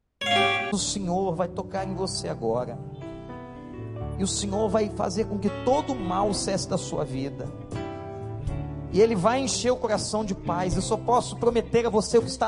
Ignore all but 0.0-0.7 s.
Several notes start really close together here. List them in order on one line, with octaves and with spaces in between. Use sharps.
C#5 F5 C#4 G4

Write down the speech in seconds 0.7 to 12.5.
o Senhor vai tocar em você agora. E o Senhor vai fazer com que todo o mal cesse da sua vida. E Ele vai encher o coração de paz. Eu só posso prometer a você o que está